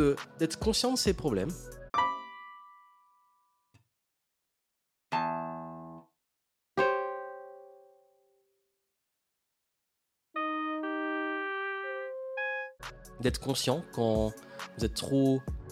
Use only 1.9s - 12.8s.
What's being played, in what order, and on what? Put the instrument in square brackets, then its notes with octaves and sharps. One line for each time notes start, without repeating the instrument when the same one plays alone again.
[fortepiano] B5 D6
[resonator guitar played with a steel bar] E2 A5
[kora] G4 C5 C#5
[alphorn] D#4 [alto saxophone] D#5
[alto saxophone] G4
[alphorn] C5
[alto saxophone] G#5